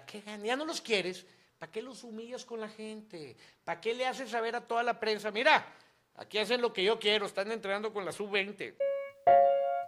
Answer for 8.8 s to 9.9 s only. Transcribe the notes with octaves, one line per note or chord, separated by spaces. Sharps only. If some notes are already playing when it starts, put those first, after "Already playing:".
Already playing: C#5
C#5 F5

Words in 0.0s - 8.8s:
¿Qué Ya no los quieres. ¿Para qué los humillas con la gente? ¿Para qué le haces saber a toda la prensa? Mira, aquí hacen lo que yo quiero, están entrenando con la sub-20.